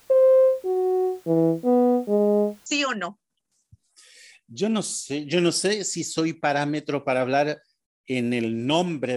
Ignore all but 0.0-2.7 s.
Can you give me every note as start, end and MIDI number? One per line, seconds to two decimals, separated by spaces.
0.10 0.54 72
0.65 1.14 66
1.27 1.53 52
1.65 1.99 59
2.08 2.47 56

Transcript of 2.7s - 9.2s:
sí o no? Yo no sé, yo no sé si soy parámetro para hablar en el nombre